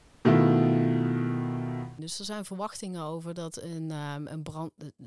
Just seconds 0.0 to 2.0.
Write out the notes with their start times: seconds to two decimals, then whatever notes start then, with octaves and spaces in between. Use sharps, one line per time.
0.25 B2 D#3 A3 B3 E4 F4